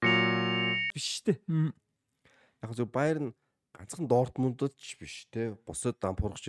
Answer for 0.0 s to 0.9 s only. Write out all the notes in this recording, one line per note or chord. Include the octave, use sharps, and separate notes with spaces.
A#2 F#3 A#6 C#7 F7